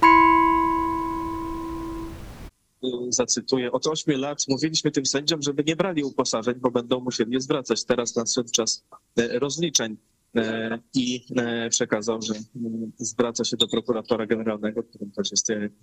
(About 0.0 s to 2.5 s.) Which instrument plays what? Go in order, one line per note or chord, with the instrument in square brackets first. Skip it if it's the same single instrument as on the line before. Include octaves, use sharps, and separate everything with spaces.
[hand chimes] E4 B5 C6 G#6 C#7